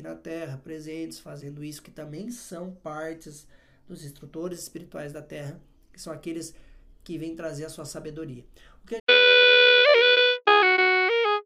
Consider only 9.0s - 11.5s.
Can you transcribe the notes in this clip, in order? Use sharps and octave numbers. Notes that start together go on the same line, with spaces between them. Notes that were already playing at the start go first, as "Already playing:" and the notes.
B4
D5
A#4
B4
B4
G#4
F#4
F#4
A#4
G#4